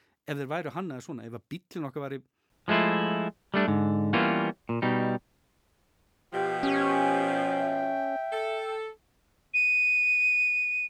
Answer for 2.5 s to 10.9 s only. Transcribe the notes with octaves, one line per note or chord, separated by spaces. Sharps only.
F3 G#3 A3 E4 F4
G3 A3 D4
G#2 D3
E3 G3 A#3 B3 C#4 F4
A#2
B2 G3 D#4
B2 F3 G4 G5
C#4 G4
E5
A4
D#7